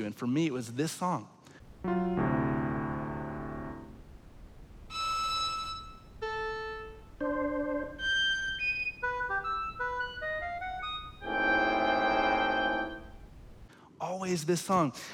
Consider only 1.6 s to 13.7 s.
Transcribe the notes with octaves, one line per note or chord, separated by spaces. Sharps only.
F#3 F4
D2 A2 C3
E6
A4
D4 C5
G6
D#7
B4
G4
E6
B4
F#6
D#5
F5
F#5
D#6
G#1 A2 E3 G#4 C5 G5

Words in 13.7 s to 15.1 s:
always this song.